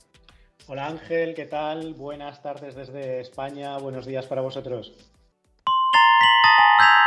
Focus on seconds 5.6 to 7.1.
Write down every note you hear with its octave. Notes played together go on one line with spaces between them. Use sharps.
C6
A#5 C6 A6 C7 F7 G7
B6 F#7
A5 A#5 D#6 A6 A#6
G#5
E6 G6 G#6 B6 F7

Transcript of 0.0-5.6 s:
Hola Ángel, ¿qué tal? Buenas tardes desde España, buenos días para vosotros.